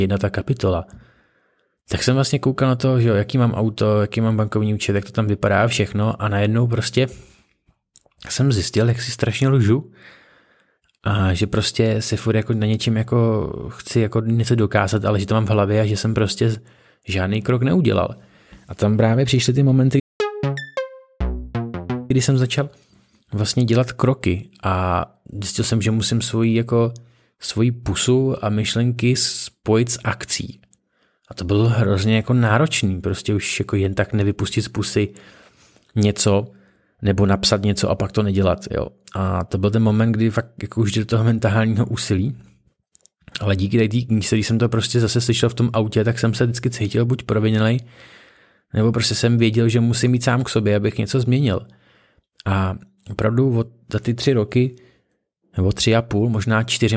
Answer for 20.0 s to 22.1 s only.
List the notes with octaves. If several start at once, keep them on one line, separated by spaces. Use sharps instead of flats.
G#4
C#3
A6
C5
B1
A#2
F2
B2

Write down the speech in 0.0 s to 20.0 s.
jedna ta kapitola, tak jsem vlastně koukal na to, že jo, jaký mám auto, jaký mám bankovní účet, jak to tam vypadá všechno a najednou prostě jsem zjistil, jak si strašně lžu a že prostě se furt jako na něčím jako chci jako něco dokázat, ale že to mám v hlavě a že jsem prostě žádný krok neudělal. A tam právě přišly ty momenty,